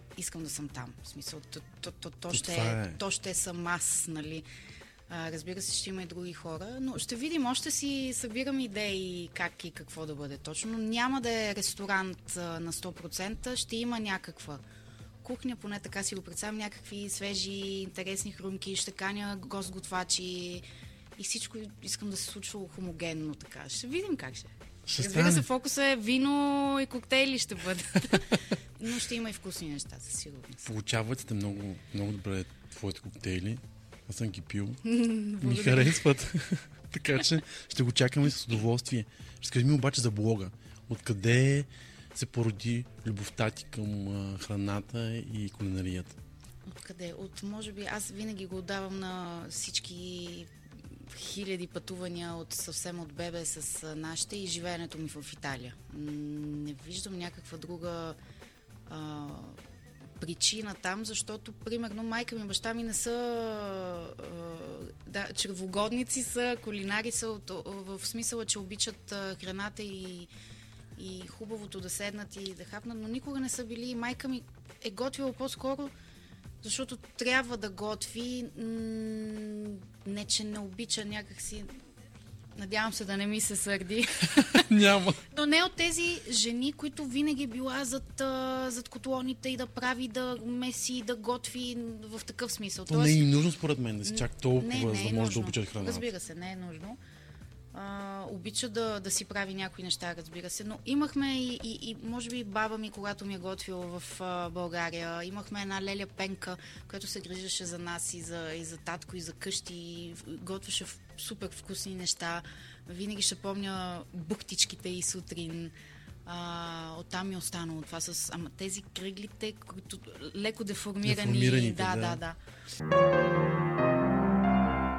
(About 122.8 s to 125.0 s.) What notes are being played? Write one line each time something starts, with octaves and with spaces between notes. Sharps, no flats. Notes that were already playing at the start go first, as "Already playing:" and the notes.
Already playing: D#2
F3 C#5
D#2 C5
D#2
F3
C3 D#5
C2
G3
C2 F5
C2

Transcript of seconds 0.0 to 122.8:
искам да съм там. В смисъл, то, то, то, то, ще, е. то ще съм аз, нали. А, разбира се, ще има и други хора, но ще видим, още си събирам идеи как и какво да бъде точно. Няма да е ресторант а, на 100%, ще има някаква кухня, поне така си го представям, някакви свежи, интересни хрумки, ще каня гост-готвачи и всичко искам да се случва хомогенно така. Ще видим как ще. Ще Разбира се, фокуса е вино и коктейли ще бъдат. но ще има и вкусни неща, със сигурност. Получават сте много, много добре твоите коктейли. Аз съм ги пил. Ми харесват. така че ще го чакаме с удоволствие. Ще скажи ми обаче за блога. Откъде се породи любовта ти към храната и кулинарията? Откъде? От, може би, аз винаги го отдавам на всички хиляди пътувания от съвсем от бебе с нашите и живеенето ми в Италия. Не виждам някаква друга а, причина там, защото, примерно, майка ми и баща ми не са а, да, чревогодници са, кулинари са, от, в смисъла, че обичат храната и, и хубавото да седнат и да хапнат, но никога не са били. Майка ми е готвила по-скоро защото трябва да готви, не че не обича някакси, надявам се да не ми се сърди, Няма. но не от тези жени, които винаги била зад, зад котлоните и да прави, да меси, да готви в такъв смисъл. То не е и нужно според мен да си чак толкова, не, за не да е може да нужно. обичат храната. Разбира се, не е нужно. А, обича да, да си прави някои неща, разбира се. Но имахме и, и, и може би баба ми, когато ми е готвила в а, България, имахме една леля пенка, която се грижеше за нас и за, и за татко, и за къщи, и готвеше супер вкусни неща. Винаги ще помня бухтичките и сутрин. А, оттам ми е останало това с ама тези кръглите, които леко деформирани. Да, да. да, да.